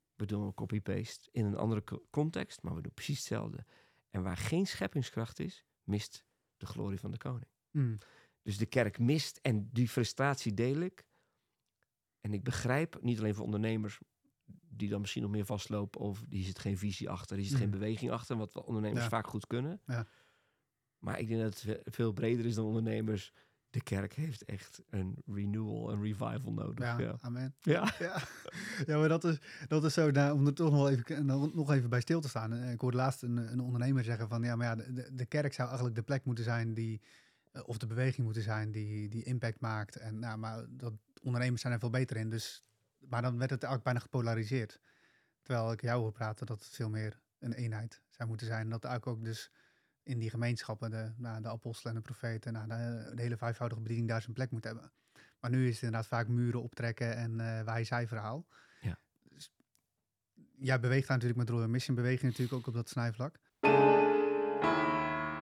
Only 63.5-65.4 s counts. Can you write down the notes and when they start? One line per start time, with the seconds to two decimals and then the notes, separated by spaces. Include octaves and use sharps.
63.63 C#3 G#3 A3 D4 A5 D#7
64.62 D#2 E4